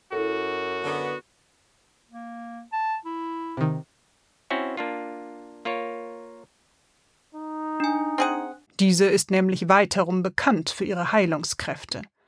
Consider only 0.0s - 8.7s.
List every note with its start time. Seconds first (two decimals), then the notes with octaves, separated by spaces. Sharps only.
0.13 F#2 E4 F#4 A4
0.83 D3 B3
2.09 A#3
2.73 A5
3.06 E4
3.57 C3 D#3
4.50 C4 C#4 E4 F#4
4.77 A#3 D4 F4
5.65 A#3 F4 A#4 C#5
7.35 D#4
7.80 D4 G#5
8.18 C4 G#4 F#5